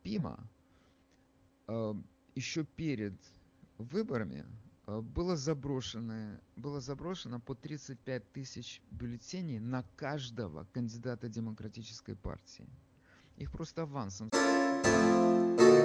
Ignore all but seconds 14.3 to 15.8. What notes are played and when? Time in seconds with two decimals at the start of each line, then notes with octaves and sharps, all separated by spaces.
14.33 C#4 D4 E4 F4 A4 A#4
14.84 F3 A3 C4 D4 E4 F4
15.58 A#2 D3 D#4 F#4 A4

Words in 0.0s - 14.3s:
Пима э, еще перед выборами э, было заброшено, было заброшено по 35 тысяч бюллетеней на каждого кандидата демократической партии. Их просто авансом